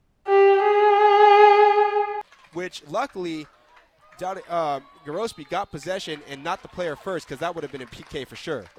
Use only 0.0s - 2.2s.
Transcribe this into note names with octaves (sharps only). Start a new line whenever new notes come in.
G4
G#4